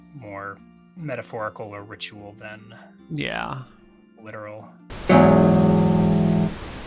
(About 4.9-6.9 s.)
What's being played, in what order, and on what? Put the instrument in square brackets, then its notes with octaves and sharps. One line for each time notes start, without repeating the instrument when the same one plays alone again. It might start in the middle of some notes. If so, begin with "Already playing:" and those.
[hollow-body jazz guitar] E2 G#2 F#3